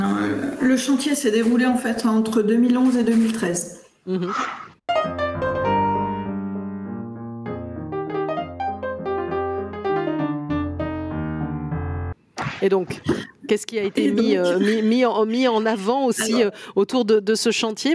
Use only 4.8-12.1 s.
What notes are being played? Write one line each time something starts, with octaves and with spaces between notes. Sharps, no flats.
F5
D#5
F2
D5
G1
C5
C5
G2 A#4
G#3
G2
G#3
A#2
A#2
F2 G#4
D#3
G4
D#3 G#4
G4
D#5
F2 F5
G5
G#3
C5
F2
G4
F4
F2 G4
G#3
G#4
D#3 G4
F4
D#4
D3 D4
F1 D4
F1 D#4
D#2
D3
F1